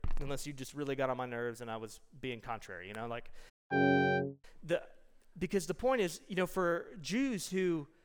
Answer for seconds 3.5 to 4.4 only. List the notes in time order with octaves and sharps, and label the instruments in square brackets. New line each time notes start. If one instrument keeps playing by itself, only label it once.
[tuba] F#2 [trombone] C#3 [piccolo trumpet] G5